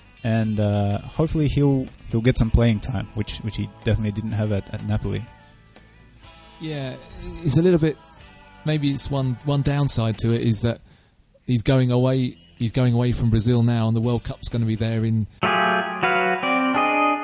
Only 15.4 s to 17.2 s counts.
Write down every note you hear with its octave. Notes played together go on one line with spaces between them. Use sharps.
F#3 A3 F4 G4 G#4
F#3 F#4 B4 F5
C4 D5
D4 G#4 D#5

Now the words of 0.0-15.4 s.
and uh, hopefully he'll he'll get some playing time, which which he definitely didn't have at, at Napoli. Yeah, it's a little bit. Maybe it's one one downside to it is that he's going away. He's going away from Brazil now, and the World Cup's going to be there in,